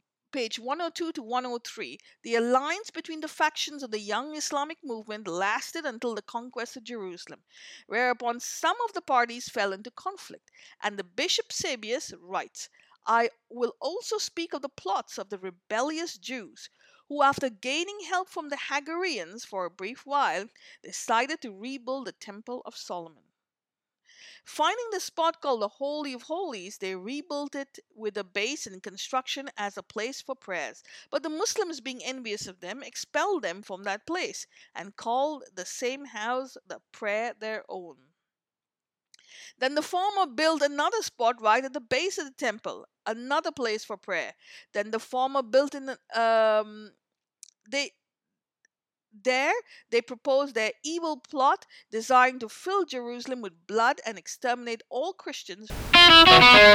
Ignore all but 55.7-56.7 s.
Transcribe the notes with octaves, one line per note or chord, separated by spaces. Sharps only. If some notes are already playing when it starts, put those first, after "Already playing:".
F4
E4
E3 F#4
B3
G#3